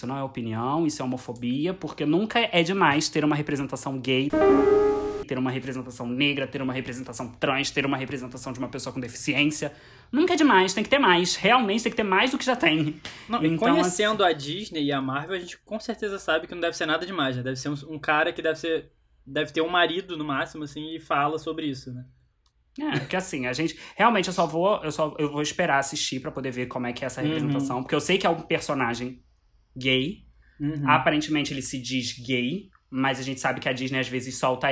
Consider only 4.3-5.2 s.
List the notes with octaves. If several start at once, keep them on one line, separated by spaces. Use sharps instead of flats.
D#4
G4
C#4
G#4